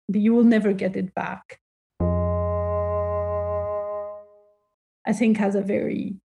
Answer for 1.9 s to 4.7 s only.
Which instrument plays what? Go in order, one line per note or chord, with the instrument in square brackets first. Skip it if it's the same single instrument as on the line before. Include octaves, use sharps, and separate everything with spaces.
[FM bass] F2 [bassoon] G#3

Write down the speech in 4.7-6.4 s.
I think has a very,